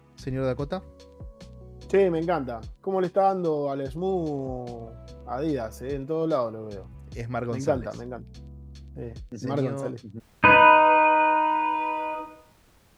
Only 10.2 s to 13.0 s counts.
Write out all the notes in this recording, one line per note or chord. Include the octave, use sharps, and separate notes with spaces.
D#4 B4